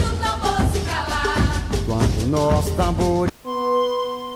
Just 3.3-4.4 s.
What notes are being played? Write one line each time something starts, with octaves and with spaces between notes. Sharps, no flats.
B3 C6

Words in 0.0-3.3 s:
o tambor se calar. Quando nosso tambor